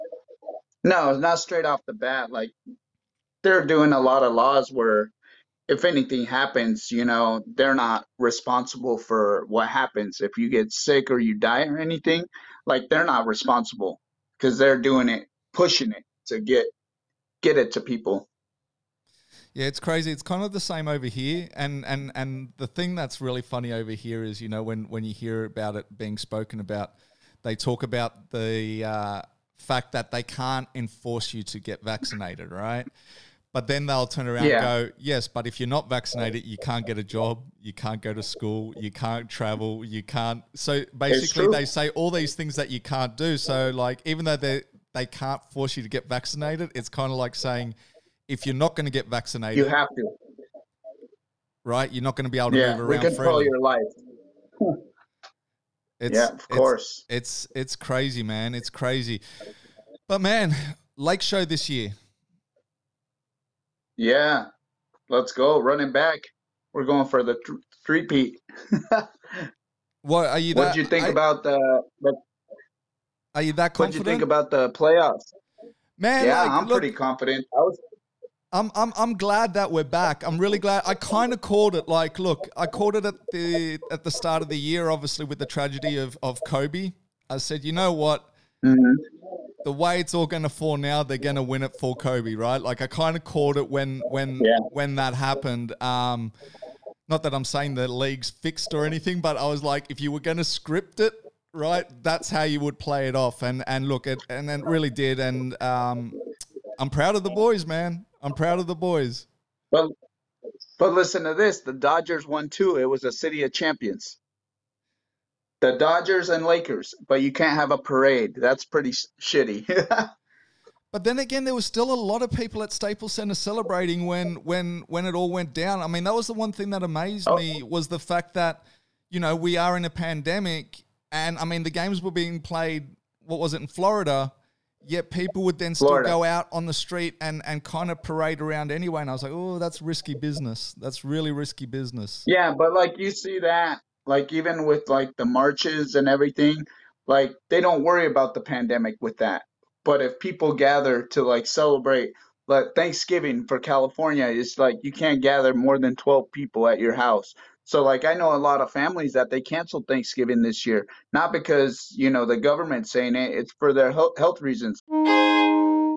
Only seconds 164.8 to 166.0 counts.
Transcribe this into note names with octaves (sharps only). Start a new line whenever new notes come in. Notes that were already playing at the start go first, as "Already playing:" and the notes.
D#4
G#4 C5